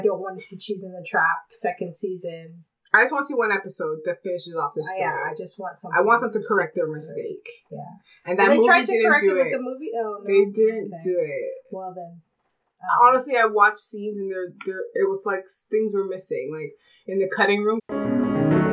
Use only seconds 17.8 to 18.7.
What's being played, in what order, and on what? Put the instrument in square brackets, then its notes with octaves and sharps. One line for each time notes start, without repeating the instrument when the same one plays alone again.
[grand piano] G#3 C#4
B2
G#3 C#4
D#3
F#3 A3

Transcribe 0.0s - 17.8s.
don't want to see Cheese in the Trap second season. I just want to see one episode that finishes off this Uh, story. yeah, I just want something. I want them to correct their mistake. Yeah. And that they movie tried to didn't correct do it it. with the movie. Oh no, They didn't Okay. do it. Well then, um, Honestly, I watched scenes and there, there, it was like things were missing. Like in the cutting room,